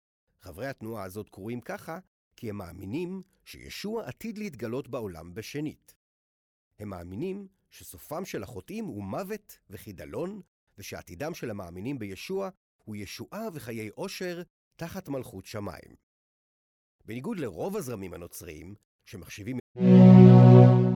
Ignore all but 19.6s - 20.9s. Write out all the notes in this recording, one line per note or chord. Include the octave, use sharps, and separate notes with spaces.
B2 F#3